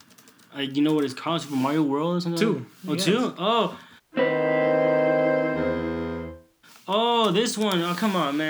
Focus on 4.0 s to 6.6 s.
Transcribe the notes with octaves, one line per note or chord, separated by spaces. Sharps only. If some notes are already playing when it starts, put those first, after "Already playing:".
D#3 C4 E4 B4 C5
E2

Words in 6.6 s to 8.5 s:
oh, this one. Oh, come on, man.